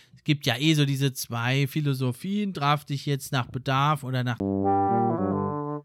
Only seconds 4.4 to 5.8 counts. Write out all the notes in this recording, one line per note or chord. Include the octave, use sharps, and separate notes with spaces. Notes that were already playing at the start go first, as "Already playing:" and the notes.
Already playing: G2
G3
A#2
E3
G2 F#3
D3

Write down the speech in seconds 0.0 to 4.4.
Es gibt ja eh so diese zwei Philosophien, draft dich jetzt nach Bedarf oder nach